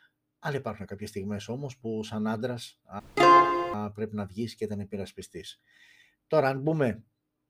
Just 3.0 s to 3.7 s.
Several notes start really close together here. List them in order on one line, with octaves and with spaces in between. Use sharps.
G#4 F4 C5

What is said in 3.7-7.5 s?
πρέπει να βγεις και να υπερασπιστείς. Τώρα αν μπούμε